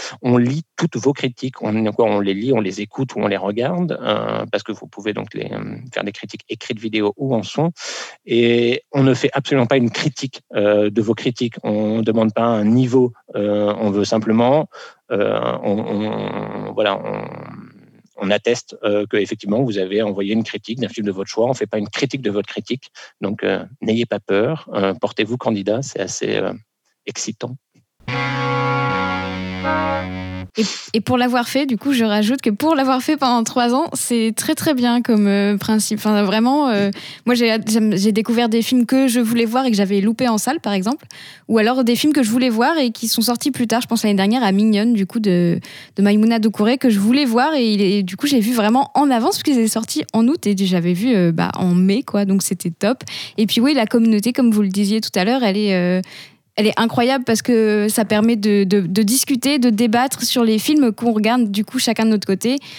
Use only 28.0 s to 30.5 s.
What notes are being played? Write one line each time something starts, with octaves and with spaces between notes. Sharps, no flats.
B2
C3 B3 C#4
F#2
C#4 D#4